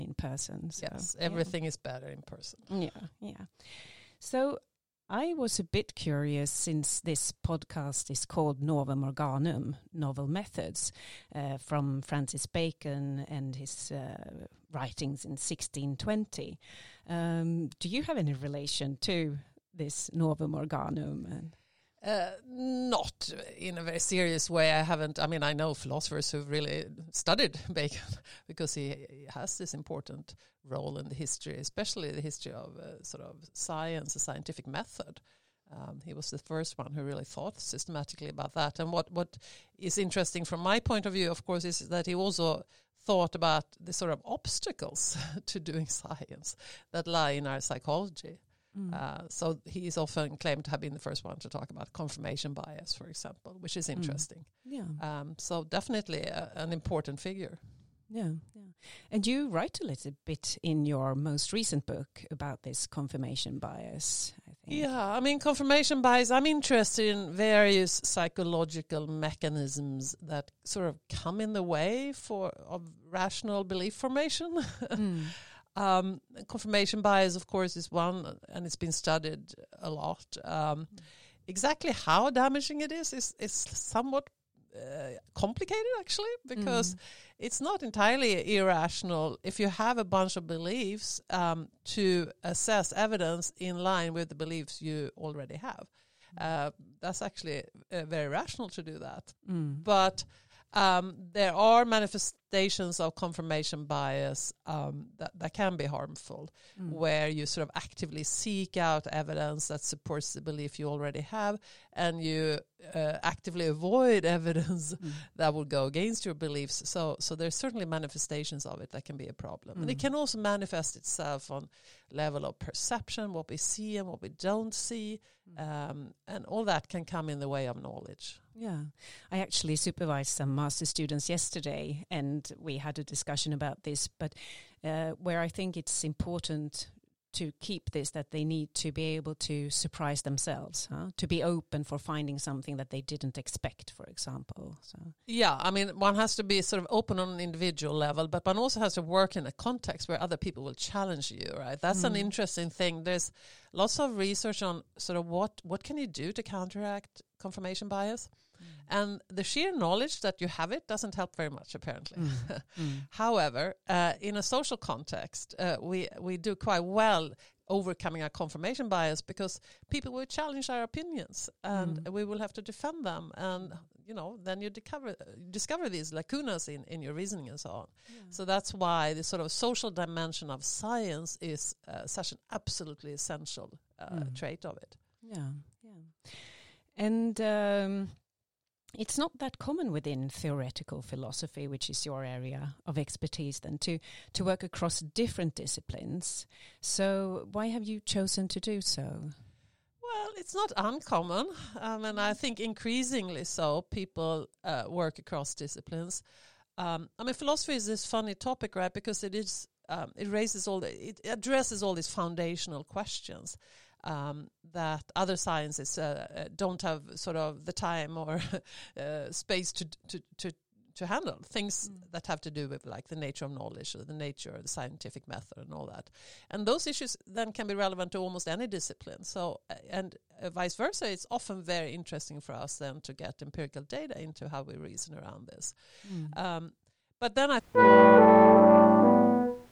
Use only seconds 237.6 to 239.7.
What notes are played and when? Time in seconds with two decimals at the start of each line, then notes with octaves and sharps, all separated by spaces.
237.75 A2 G3 B4
238.17 A4
238.58 D4
239.01 B3